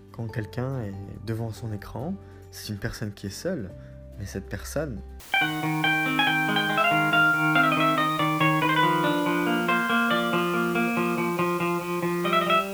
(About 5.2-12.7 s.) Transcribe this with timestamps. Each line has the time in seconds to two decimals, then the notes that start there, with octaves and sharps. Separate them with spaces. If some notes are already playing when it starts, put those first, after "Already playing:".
5.34 G5
5.41 D#3 F#5
5.63 D#3
5.84 D#3 G5
6.06 C4
6.19 G#5
6.27 D#3 G5
6.49 G#3
6.56 G5
6.69 G#3
6.78 E5
6.84 F5
6.91 D#3
7.13 D#3 F5
7.34 D#3
7.55 C4 F5
7.63 E5
7.72 D#5
7.77 D#3 E5
7.97 D#3 D#5
8.19 D#3 D5
8.40 D#3 C#5
8.62 D#3 B4
8.69 C5
8.76 B4
8.83 F3
9.04 D4
9.26 F3
9.47 A#3
9.68 A#3 C5
9.90 A#3
10.11 F3 D5
10.33 F3
10.54 A#3
10.75 A#3
10.97 F3
11.18 F3
11.39 F3
11.60 F3
11.81 F3
12.03 F3
12.24 G3 D#5
12.33 E5
12.41 D#5
12.46 G3 E5